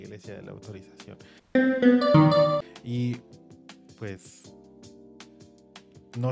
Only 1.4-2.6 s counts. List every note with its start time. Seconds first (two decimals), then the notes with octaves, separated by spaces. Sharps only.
1.55 C4
1.82 B3
2.01 D5
2.14 D#3
2.31 D5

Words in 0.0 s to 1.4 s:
iglesia dé la autorización.